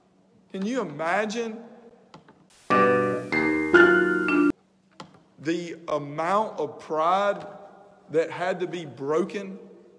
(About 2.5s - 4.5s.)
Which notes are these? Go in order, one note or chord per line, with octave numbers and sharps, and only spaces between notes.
G2 B2 D6
D#2 C7
F#3 F4 F#4 F6 F#6 A6
D4 F4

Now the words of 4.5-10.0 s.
the amount of pride that had to be broken